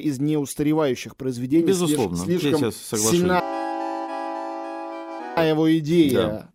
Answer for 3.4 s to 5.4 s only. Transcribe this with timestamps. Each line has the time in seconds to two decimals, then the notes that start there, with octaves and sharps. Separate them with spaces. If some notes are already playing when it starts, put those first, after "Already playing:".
Already playing: C#4 E4 G4
3.52 G#5
3.80 A5
4.08 C#4 E4 G4 G#5
4.35 A5
4.63 G#5
4.91 G5
5.10 G5
5.19 B3 D#4 F#4 G#5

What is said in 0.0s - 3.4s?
из неустаревающих произведений. Безусловно. Слиш- Слишком сильна